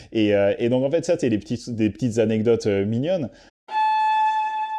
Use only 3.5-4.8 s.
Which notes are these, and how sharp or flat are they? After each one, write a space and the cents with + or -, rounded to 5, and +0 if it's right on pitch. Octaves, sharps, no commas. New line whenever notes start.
A5 -25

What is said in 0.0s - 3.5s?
Et, euh, et donc en fait ça c'est des petites des petites anecdotes euh, mignonnes.